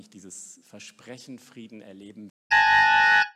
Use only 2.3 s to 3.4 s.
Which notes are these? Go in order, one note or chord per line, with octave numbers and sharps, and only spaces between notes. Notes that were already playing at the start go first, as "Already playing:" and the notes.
G#5 A5 F#6 G#6 A#6